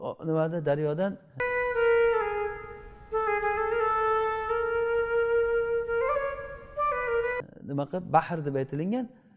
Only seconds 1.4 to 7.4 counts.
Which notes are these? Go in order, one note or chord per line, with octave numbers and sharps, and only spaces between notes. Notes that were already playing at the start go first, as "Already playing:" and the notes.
Already playing: B4
A#4
A4
G#4
A4
G#4
G#4
A4
A#4
A4
A#4
A#4
C5
D5
C#5
D5
B4
A#4
B4